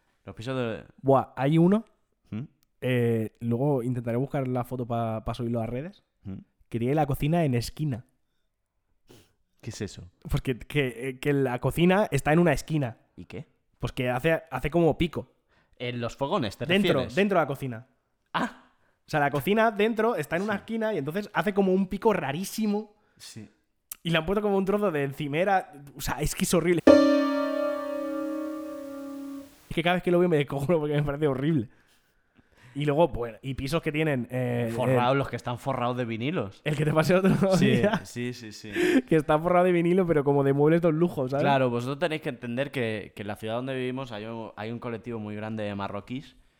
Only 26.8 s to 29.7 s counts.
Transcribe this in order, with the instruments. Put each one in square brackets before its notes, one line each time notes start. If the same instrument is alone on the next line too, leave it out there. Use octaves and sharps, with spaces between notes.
[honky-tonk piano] C#4 D#4 D5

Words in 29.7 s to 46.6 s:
Es que cada vez que lo veo me descojono porque me parece horrible. Y luego, bueno, y pisos que tienen. eh, Forrados, los que están forrados de vinilos. El, que te pasé otro Sí, día. sí, sí, sí. Que está forrado de vinilo, pero como de muebles de lujo, ¿sabes? Claro, vosotros tenéis que entender que, que en la ciudad donde vivimos hay un, hay un colectivo muy grande de marroquíes